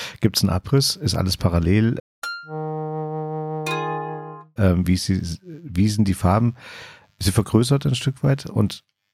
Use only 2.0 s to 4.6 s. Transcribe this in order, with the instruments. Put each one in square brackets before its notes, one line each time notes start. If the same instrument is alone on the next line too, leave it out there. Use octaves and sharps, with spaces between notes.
[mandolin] F6
[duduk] D#3
[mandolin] F4 G#4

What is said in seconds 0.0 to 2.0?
Gibt es einen Abriss? Ist alles parallel?